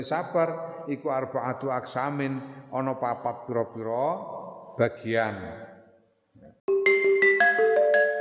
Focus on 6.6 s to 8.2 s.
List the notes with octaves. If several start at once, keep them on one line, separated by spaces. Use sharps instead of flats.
G4
G4 C7
G4
G4 B6
F5 G#6
A4
D5
F5 G#6